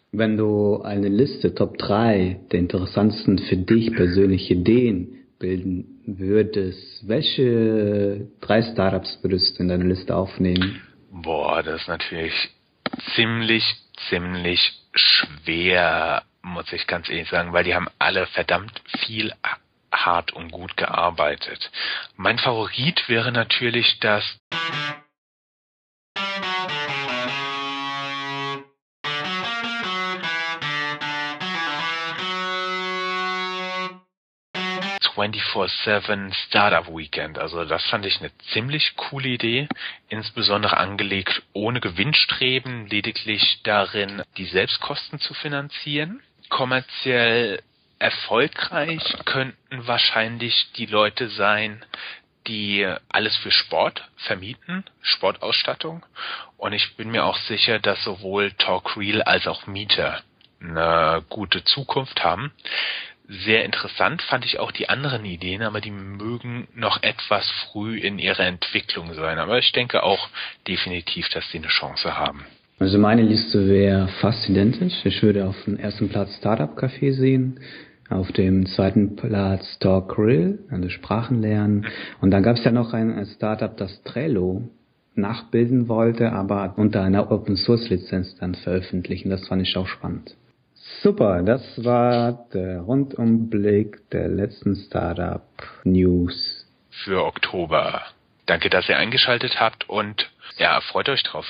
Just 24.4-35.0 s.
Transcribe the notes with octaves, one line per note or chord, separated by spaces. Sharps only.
E3
D3
G3
F#3
D3
C#3
B2
C#3
D3
F#3
A#3
A#3
F#3
E3
D3
D3
F#3
E3
D3
E3
F#3
F#3
G3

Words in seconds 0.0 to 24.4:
Wenn du eine Liste Top 3 der interessantesten für dich persönliche Ideen bilden würdest, welche drei Startups würdest du in deine Liste aufnehmen? Boah, das ist natürlich ziemlich, ziemlich schwer, muss ich ganz ehrlich sagen, weil die haben alle verdammt viel hart und gut gearbeitet. Mein Favorit wäre natürlich das